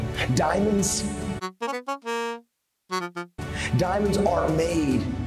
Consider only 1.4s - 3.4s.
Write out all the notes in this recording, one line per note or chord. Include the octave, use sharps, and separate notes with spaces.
F#3
A#3
C#4
B3
C#4
A#3
F#3
F3
F3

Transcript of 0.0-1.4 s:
Diamonds,